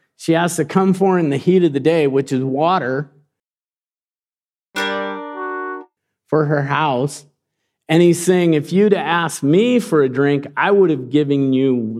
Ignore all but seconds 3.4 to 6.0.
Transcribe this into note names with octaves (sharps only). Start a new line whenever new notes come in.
G3 D4 A#4 D5
F#4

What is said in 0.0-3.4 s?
She has to come for in the heat of the day, which is water